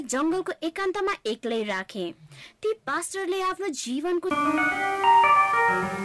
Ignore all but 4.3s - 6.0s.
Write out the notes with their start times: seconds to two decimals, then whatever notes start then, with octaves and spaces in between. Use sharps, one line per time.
4.31 D4
4.45 D#4
4.58 F#5
4.72 G4
5.04 A#5
5.24 D5
5.36 G5
5.53 A#4
5.68 F#3
5.83 G3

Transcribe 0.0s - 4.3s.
जंगलको एकान्तमा एक्लै राखे। ती पास्टरले आफ्नो जीवनको